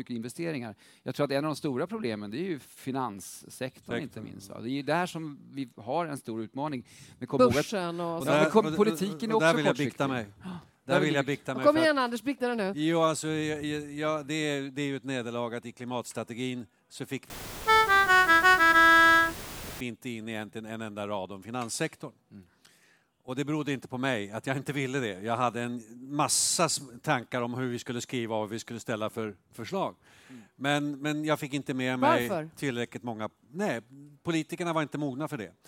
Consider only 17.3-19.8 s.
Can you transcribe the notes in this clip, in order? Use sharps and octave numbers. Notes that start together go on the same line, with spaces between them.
A4
G4
F#4
E4
F#4
E4
E4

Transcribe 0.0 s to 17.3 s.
mycket investeringar. Jag tror att en av de stora problemen det är ju finanssektorn, inte minst. Det är ju där som vi har en stor utmaning. Men kom Börsen och och- politiken är och också där vill jag kortsiktig. bikta mig. Där vill jag bik- bikta mig. Kom att- igen Anders, bikta dig nu. Jo, alltså, ja, det, är, det är ju ett nederlag att i klimatstrategin så fick